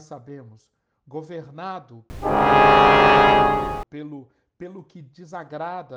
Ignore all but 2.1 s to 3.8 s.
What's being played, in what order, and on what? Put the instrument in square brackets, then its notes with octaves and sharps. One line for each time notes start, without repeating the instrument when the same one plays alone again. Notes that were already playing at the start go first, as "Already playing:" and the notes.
[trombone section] G#1 D2 G#2 C#3 G4 G#4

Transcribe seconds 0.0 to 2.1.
sabemos, governado